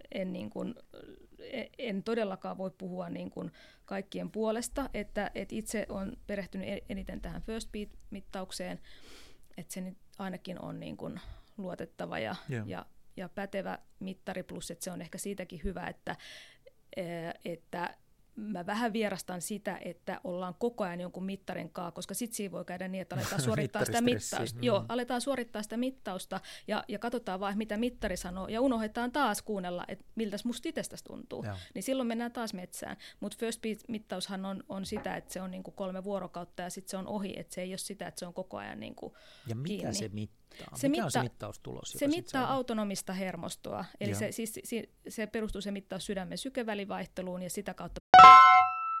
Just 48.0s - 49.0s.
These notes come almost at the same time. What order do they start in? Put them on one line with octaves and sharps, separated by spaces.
F#5 E6 C6